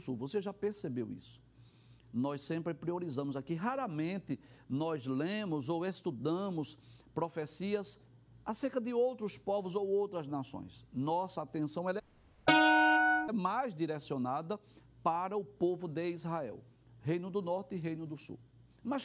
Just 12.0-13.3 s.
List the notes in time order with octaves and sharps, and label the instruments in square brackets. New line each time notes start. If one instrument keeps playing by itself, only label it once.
[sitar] D#4 [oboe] F#5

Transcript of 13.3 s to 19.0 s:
é mais direcionada para o povo de Israel. Reino do Norte e Reino do Sul. Mas